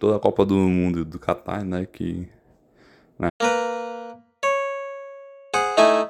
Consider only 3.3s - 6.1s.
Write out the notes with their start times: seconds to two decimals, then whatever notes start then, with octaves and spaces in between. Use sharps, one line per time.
3.40 A#3 A#4 B4
4.43 C#5
5.54 G#4 C5 F#5
5.77 A3 D#4 E4 E5 G#5